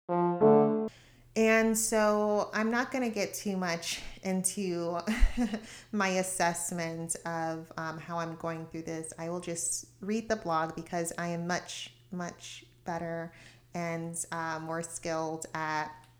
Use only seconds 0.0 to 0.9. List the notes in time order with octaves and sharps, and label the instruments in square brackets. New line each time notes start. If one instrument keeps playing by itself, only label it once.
[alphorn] F3
[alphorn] D3 [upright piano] A3